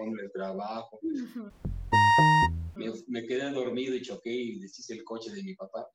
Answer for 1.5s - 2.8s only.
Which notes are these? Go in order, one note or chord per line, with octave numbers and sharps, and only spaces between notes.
F1
G#2 A#5
D#3
E2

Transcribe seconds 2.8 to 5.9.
me, me, quedé dormido y choqué y deshice el coche de mi papá.